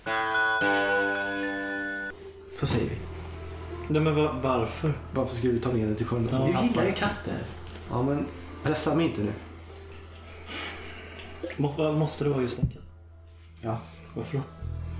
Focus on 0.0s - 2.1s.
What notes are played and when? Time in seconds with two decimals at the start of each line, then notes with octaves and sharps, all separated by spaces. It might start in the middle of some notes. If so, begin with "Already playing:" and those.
0.06 A2 F#6
0.34 F#6
0.61 G2 F#6
0.89 F#6
1.15 F#6
1.43 A6
1.70 A6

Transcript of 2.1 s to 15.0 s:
Så säger vi. Nej men va- varför? Varför ska du ta med den till sjön? Ja. Du gillar ju katter. Ja, men pressa mig inte nu. Må, måste det vara just den katten? Ja. Varför då?